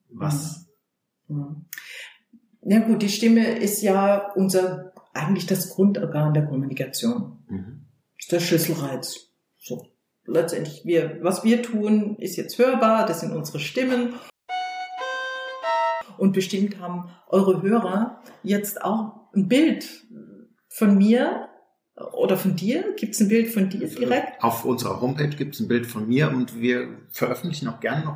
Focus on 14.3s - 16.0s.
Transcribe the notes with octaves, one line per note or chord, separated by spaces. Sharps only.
F#5
C5
E5 A#5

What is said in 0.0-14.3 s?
Was? Mhm. Ja gut, die Stimme ist ja unser eigentlich das Grundorgan der Kommunikation. Mhm. Ist der Schlüsselreiz. So. Letztendlich, wir, was wir tun, ist jetzt hörbar, das sind unsere Stimmen